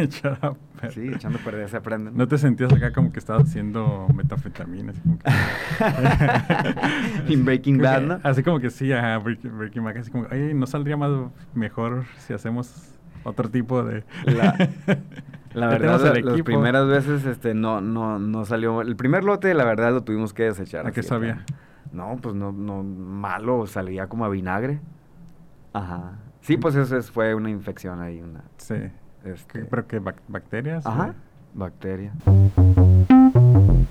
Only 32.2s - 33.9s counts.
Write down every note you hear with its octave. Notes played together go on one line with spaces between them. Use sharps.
G2
F#2
F#2
C4
B2
G2
F1